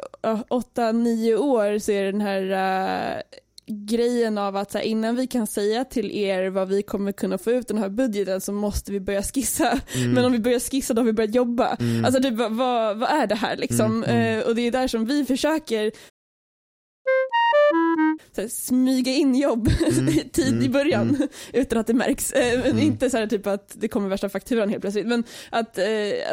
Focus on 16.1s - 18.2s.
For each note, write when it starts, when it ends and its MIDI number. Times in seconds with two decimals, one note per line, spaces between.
17.07 17.23 72
17.33 17.53 82
17.53 17.72 74
17.72 17.92 64
17.96 18.11 63